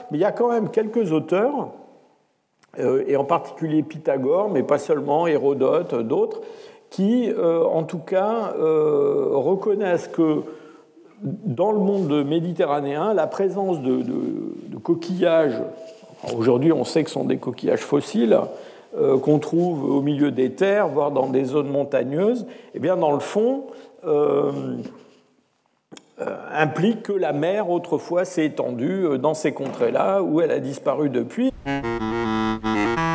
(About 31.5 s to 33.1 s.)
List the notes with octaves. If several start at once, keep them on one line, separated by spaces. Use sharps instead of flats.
C#3
A#2
A2
A#2
A2
A2
G#2
A#2
E3